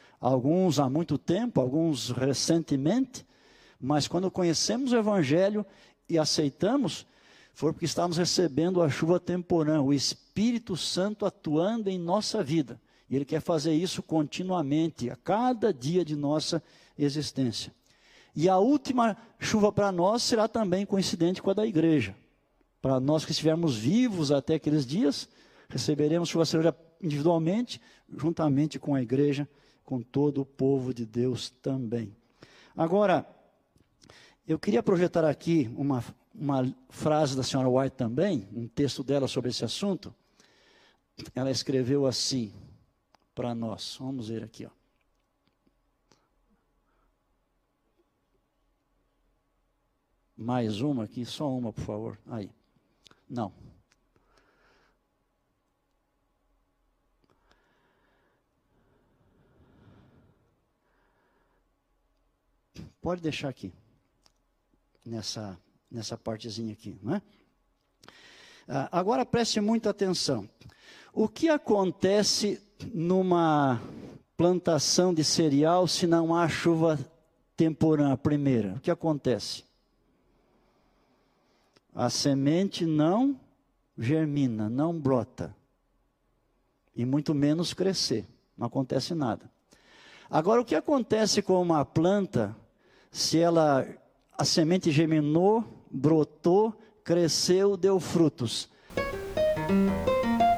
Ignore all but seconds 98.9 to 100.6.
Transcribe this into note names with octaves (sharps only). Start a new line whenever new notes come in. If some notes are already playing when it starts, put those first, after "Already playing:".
C#5
G4
D#5
D#3
G3
E2
C5
A#3
F5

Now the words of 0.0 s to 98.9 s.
Alguns há muito tempo, alguns recentemente, mas quando conhecemos o Evangelho e aceitamos, foi porque estamos recebendo a chuva temporã, o Espírito Santo atuando em nossa vida. E Ele quer fazer isso continuamente, a cada dia de nossa existência. E a última chuva para nós será também coincidente com a da igreja. Para nós que estivermos vivos até aqueles dias, receberemos chuva serôdia individualmente, juntamente com a igreja, com todo o povo de Deus também. Agora, eu queria projetar aqui uma, uma frase da senhora White também, um texto dela sobre esse assunto. Ela escreveu assim para nós. Vamos ver aqui, ó. Mais uma aqui, só uma, por favor. Aí. Não. Pode deixar aqui nessa, nessa partezinha aqui. Não é? Ah, agora preste muita atenção. O que acontece numa plantação de cereal se não há chuva temporã, primeira? O que acontece? A semente não germina, não brota. E muito menos crescer. Não acontece nada. Agora, o que acontece com uma planta se ela a semente germinou, brotou, cresceu, deu frutos.